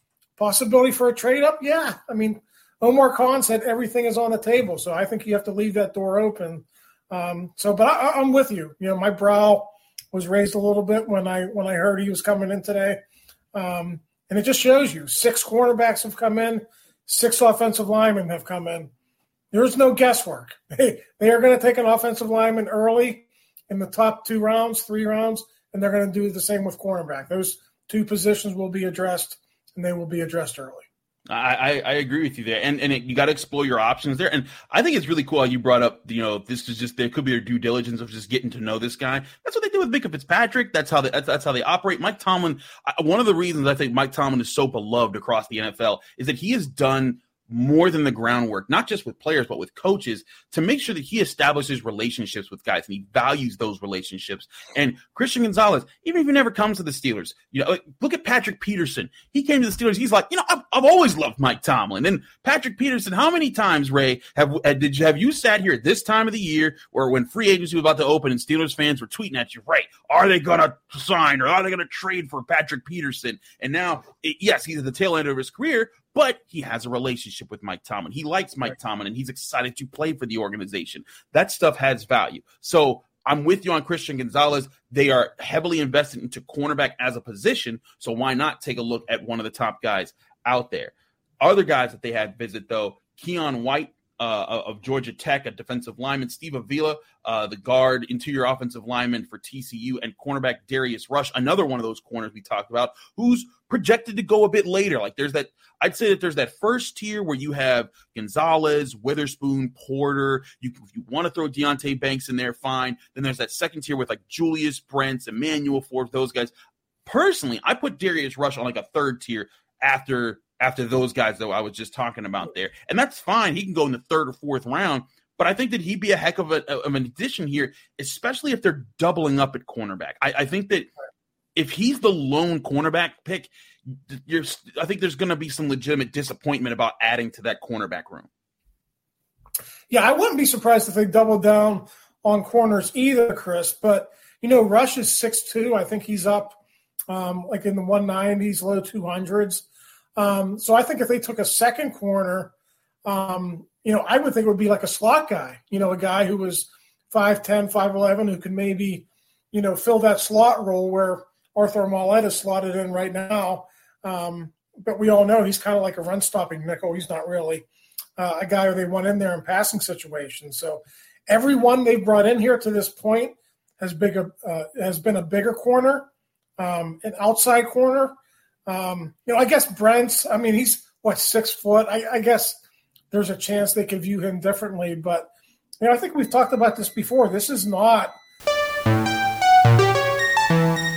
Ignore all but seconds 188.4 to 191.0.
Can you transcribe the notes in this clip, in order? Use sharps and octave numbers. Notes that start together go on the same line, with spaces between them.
D5
A2
G5
F#5
A#2
G4
C#5
A#6
A5
E3
A#6